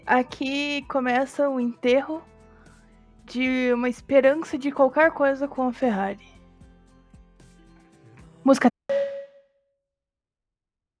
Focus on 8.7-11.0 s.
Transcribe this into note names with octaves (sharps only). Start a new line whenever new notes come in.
C#5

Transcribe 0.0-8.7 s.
aqui começa o enterro de uma esperança de qualquer coisa com a Ferrari. Música